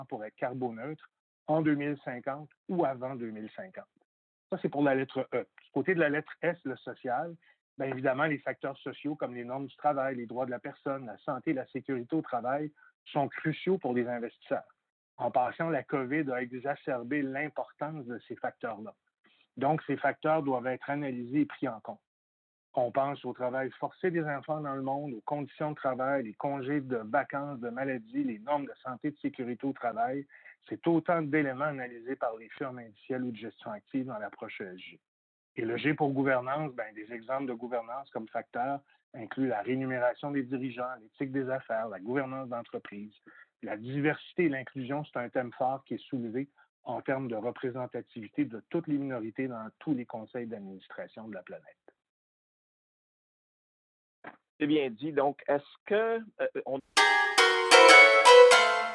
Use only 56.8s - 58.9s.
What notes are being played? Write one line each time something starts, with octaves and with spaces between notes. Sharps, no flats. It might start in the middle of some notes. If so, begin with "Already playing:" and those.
G4 G#4 A#5
F#4 A#4 C6
E4 F#4 A#4 C5
A4 C#5 E5 F#5
B4 C5 B5
A3 F5 C6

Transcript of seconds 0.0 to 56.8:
pour être carboneutres en 2050 ou avant 2050. Ça, c'est pour la lettre E. Du côté de la lettre S, le social, bien évidemment, les facteurs sociaux comme les normes du travail, les droits de la personne, la santé, la sécurité au travail sont cruciaux pour les investisseurs. En passant, la COVID a exacerbé l'importance de ces facteurs-là. Donc, ces facteurs doivent être analysés et pris en compte. On pense au travail forcé des enfants dans le monde, aux conditions de travail, les congés de vacances, de maladies, les normes de santé et de sécurité au travail, c'est autant d'éléments analysés par les firmes indicielles ou de gestion active dans l'approche ESG. Et le G pour gouvernance, ben, des exemples de gouvernance comme facteurs incluent la rémunération des dirigeants, l'éthique des affaires, la gouvernance d'entreprise. La diversité et l'inclusion, c'est un thème fort qui est soulevé en termes de représentativité de toutes les minorités dans tous les conseils d'administration de la planète. C'est bien dit. Donc, est-ce que euh, on